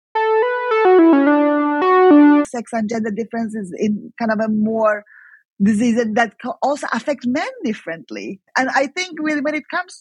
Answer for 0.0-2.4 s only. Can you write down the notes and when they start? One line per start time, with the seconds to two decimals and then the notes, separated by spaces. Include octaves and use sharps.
0.15 A4
0.42 B4
0.71 A4
0.85 F#4
0.99 E4
1.13 C#4
1.27 D4
1.82 F#4
2.11 D4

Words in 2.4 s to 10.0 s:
sex and gender differences in kind of a more diseases that also affect men differently. And I think when it comes